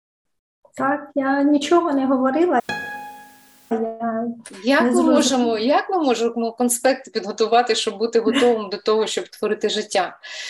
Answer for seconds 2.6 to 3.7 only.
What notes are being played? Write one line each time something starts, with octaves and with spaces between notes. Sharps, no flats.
G#5